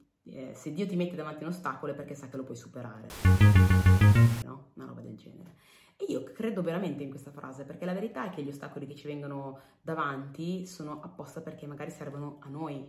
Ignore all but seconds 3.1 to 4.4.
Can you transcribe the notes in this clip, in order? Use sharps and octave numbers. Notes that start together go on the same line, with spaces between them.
F#2
G#2
F#2
F#2
F#2
G#2
A#2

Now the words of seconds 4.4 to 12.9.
no? Una roba del genere. E io credo veramente in questa frase, perché la verità è che gli ostacoli che ci vengono davanti sono apposta perché magari servono a noi.